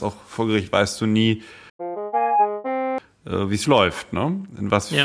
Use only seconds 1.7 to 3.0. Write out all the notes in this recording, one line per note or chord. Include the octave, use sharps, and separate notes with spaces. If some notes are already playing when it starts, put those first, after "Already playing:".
F3
G#3
A#3 G#5
G#3
C4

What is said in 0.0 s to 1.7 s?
auch vor Gericht weißt du nie,